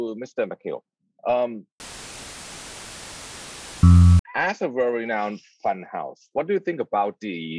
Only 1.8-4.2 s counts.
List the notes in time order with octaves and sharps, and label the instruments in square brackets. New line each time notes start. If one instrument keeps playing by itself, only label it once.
[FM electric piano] F2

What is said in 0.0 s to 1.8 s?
Mr. McHale um